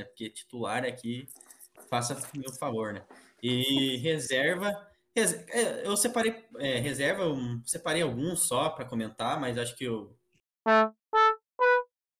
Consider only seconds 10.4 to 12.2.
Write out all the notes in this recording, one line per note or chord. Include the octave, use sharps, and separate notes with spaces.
A3
A4
B4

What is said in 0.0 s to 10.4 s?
Porque titular aqui, faça meu favor, né? E reserva, é, eu separei é, reserva, separei alguns só para comentar, mas acho que o